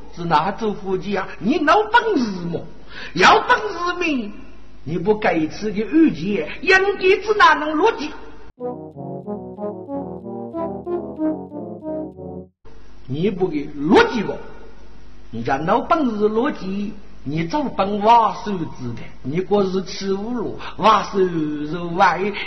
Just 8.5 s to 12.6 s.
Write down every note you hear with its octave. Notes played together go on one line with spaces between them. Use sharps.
F#2 D#3 F#3 B3
E2 C#3 F#3
E2 B2 F#3 G#3
A2 F#3 G#3
E2 B2 F#3 C#4
A#2 G3
E2 B2 G3 E4
E2 C3 E3 G#3 F4
F#2 C#3 F#3 D#4
A2 F3 G#3 D4
D#2 C#3 F#3 D#4
F2 D3 F#3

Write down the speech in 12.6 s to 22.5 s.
你不给落地不？人家老本事落地，你早本挖手指的，你过是吃五路挖手肉外